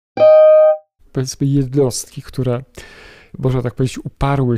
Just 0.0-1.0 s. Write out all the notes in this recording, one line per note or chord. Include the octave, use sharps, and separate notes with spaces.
D#5 G5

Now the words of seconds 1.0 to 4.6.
powiedzmy jednostki, które można tak powiedzieć uparły